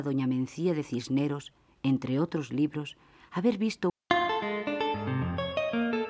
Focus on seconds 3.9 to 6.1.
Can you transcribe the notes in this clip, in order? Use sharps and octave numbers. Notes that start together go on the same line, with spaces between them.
F4
A4
G#3
D4
A4
G#2
C3
F2
C#5
D#5
A#3
A4